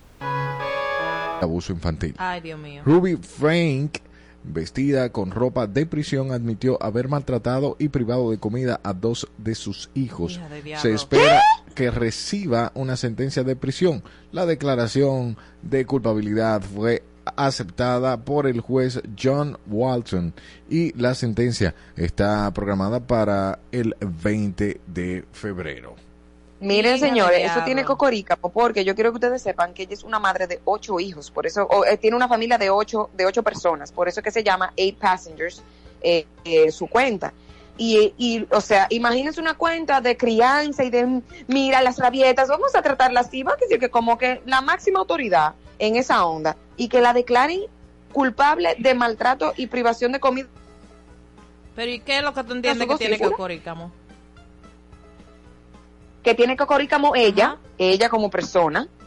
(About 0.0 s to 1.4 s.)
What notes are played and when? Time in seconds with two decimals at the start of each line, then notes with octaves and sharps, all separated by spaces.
0.21 C#3 B4 G#5 B5
0.60 G#4 C#5 D5 G#5
1.00 E3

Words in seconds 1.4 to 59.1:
abuso infantil. Ay, Dios mío. Ruby Frank, vestida con ropa de prisión, admitió haber maltratado y privado de comida a dos de sus hijos. Se espera que reciba una sentencia de prisión. La declaración de culpabilidad fue aceptada por el juez John Walton y la sentencia está programada para el 20 de febrero. Miren, Hija señores, eso tiene cocorica, porque yo quiero que ustedes sepan que ella es una madre de ocho hijos, por eso o, eh, tiene una familia de ocho, de ocho personas, por eso es que se llama Eight Passengers eh, eh, su cuenta. Y, y, o sea, imagínense una cuenta de crianza y de, mira, las rabietas, vamos a tratarlas así, va a decir que como que la máxima autoridad en esa onda y que la declaren culpable de maltrato y privación de comida. Pero ¿y qué es lo que tú entiendes ¿Las que tiene segura? Cocoricamo? Que tiene cocoricamo ella, ella como persona,